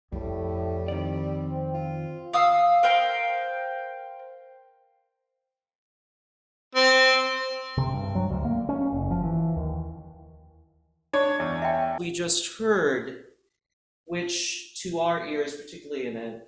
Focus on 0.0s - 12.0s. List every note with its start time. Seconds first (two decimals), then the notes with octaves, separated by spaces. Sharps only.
0.12 F2 A2 G3
0.88 D#3 C4 D5
1.74 F4
2.33 F5 D#6 E6
2.83 A#4 C5 F5 G5
6.75 C4
7.77 C3
7.94 G2
8.15 F#3
8.31 D2
8.45 A#3
8.69 C#4
8.93 F#1
9.11 F3
9.24 E3
9.56 D#2
11.13 D4 C#5
11.40 E2
11.62 E5 G5